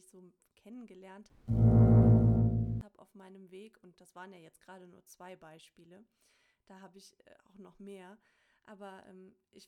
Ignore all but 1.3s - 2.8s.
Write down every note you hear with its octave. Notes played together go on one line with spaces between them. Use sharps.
A1 A#2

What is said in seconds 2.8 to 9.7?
habe auf meinem Weg, und das waren ja jetzt gerade nur zwei Beispiele, da habe ich äh, auch noch mehr. Aber ähm, ich